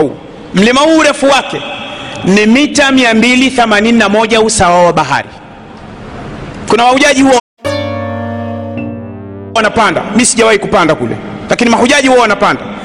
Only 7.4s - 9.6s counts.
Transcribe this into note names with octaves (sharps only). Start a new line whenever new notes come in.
G2 A#3 C#4 D4 C#5 D5
A#1 E7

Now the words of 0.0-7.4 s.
huu. Mlima huu urefu wake ni mita 281 usawa wa bahari. Kuna mahujaji huwa